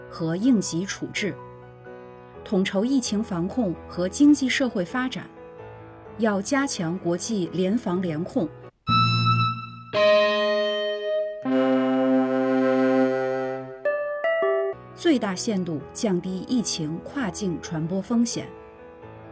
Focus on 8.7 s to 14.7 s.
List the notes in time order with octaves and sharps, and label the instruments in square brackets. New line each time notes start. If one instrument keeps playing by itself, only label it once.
[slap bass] A#2 F3 A3 [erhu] E6
[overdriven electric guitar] G#4 C6 [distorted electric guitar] D#5
[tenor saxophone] C3 [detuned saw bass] C4
[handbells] D5
E5
G4